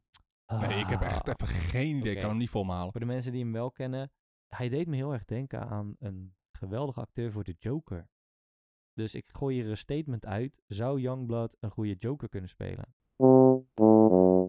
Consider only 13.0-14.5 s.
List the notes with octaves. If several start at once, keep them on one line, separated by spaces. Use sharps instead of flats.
C3
A2
F#2